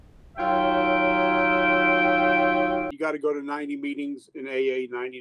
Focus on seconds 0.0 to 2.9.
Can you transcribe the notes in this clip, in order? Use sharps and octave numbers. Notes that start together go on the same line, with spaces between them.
D#3 F#3 F4 C#5 E5 G5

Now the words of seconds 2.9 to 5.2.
you got to go to 90 meetings in AA 90